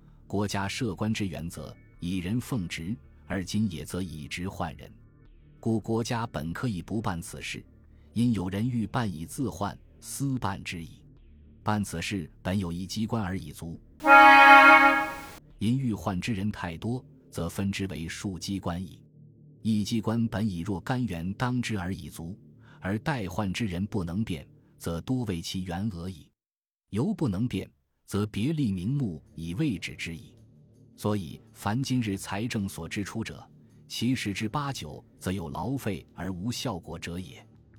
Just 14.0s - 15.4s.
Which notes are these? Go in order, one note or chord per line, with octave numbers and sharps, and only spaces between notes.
C#4 D#4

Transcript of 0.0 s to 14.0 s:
：“国家设官之原则，以人奉职，而今也则以职换人，故国家本可以不办此事，因有人欲办以自换。”私办之矣，办此事本有一机关而已足，